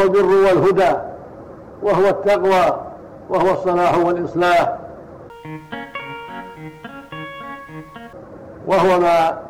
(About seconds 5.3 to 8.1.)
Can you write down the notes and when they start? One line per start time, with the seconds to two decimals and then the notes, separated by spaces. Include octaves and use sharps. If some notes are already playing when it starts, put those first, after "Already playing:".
Already playing: A#4
5.45 D#3
5.72 A#3 C#4
5.95 C#5
6.00 C#3 A#4
6.28 F#3 A#3 C#4
6.57 D#3
6.84 A#3
6.89 C#4
7.12 D#3 C#5
7.41 A#3 C#4
7.69 D#3
7.96 A#3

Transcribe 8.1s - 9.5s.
وهو ما